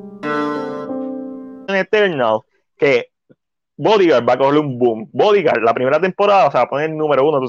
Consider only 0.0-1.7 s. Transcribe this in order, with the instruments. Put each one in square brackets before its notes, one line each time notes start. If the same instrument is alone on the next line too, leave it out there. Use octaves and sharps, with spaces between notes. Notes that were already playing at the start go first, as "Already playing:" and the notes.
Already playing: [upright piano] G3 G#3
[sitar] D3 [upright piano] A#3
[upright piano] C4
C4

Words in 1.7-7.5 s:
en Eternal que Bodyguard va a cogerle un boom. Bodyguard, la primera temporada, o sea, va a poner el número uno, tú